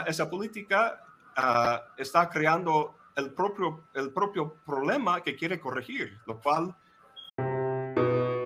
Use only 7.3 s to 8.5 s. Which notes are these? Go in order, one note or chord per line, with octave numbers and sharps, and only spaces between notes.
C3
B2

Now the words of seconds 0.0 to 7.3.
esa política ah, está creando el propio, el propio problema que quiere corregir, lo cual